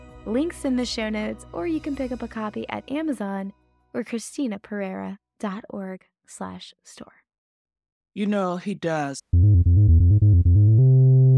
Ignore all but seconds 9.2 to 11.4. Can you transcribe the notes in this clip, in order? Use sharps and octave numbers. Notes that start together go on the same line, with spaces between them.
F2
G#2
F2
F2
G#2
E2
F2
G#2
G#2
F2
F2
G#2
A2
C3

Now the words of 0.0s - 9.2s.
Links in the show notes, or you can pick up a copy at Amazon or ChristinaPerera.org slash store. You know, he does.